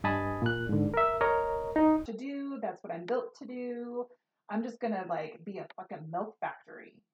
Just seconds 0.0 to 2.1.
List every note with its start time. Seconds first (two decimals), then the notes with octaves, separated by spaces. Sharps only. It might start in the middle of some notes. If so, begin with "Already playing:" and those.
0.04 G2 D#5 G#5 A5 B5 D#6
0.42 A#2 F#6
0.69 G#2 D3
0.94 A#4 E5
1.21 A#4 C#5 D#5 A#5
1.76 D#4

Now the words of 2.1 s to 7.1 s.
to do. That's what I'm built to do. I'm just gonna like be a fucking milk factory.